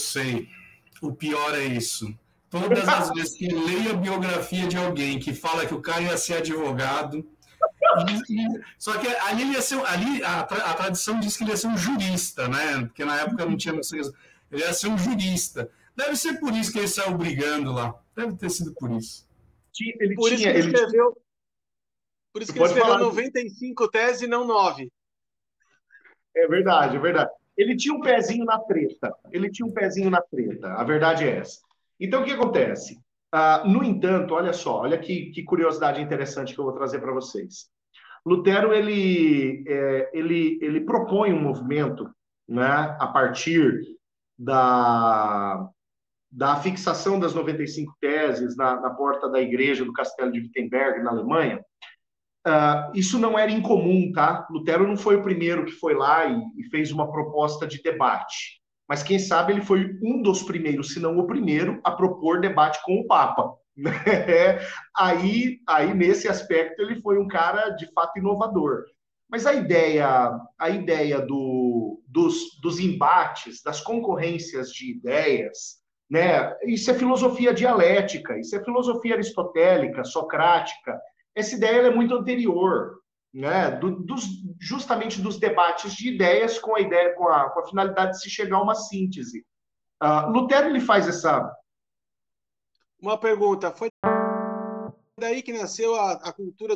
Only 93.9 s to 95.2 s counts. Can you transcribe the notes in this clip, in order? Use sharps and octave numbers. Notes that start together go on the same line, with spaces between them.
G3 A3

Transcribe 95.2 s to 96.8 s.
daí que nasceu a, a cultura